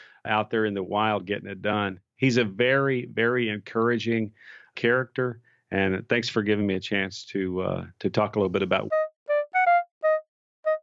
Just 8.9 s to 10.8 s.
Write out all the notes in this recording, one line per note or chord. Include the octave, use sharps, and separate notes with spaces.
D#5
D5
F#5
F5
D#5
D#5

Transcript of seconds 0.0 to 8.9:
out there in the wild getting it done. He's a very, very encouraging character. And thanks for giving me a chance to uh, to talk a little bit about